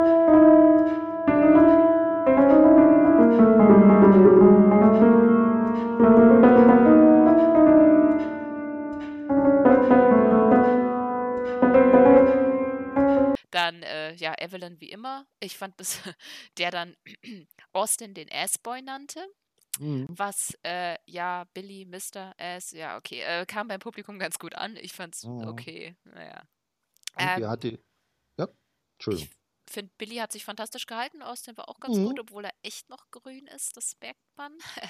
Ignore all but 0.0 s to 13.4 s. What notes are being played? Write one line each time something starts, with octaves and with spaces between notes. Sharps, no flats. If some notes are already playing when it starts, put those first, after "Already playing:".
Already playing: E4
D#4
E4
D4
D#4
E4
C4
C#4
D#4
E4
D4
E4
A#3
A3
G#3
G3
G#3
G3
F#3
G3
G3
G#3
G#3
A3
A#3
A#3
A3
A#3
C4
B3
A#3
B3
D#4
E4
D#4
D4
C#4
D4
C#4
B3
C4
B3
A3
A3
B3
B3
C4
B3
C#4
C4
C#4
C4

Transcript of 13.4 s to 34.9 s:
Dann, äh, ja, Evelyn wie immer. Ich fand das, der dann Austin den Assboy nannte. Mhm. Was, äh, ja, Billy, Mr. Ass, ja, okay, äh, kam beim Publikum ganz gut an. Ich fand's Mhm. okay, naja. Ähm, hat die. Ja, Entschuldigung. Ich finde, Billy hat sich fantastisch gehalten. Austin war auch ganz Mhm. gut, obwohl er echt noch grün ist, das merkt man.